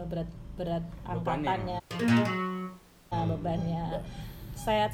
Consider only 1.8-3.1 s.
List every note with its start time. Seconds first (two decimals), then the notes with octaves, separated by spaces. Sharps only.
1.91 F3
1.99 A#3
2.08 A#2
2.17 G#3
2.25 F#3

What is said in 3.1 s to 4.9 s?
Hmm. bebannya set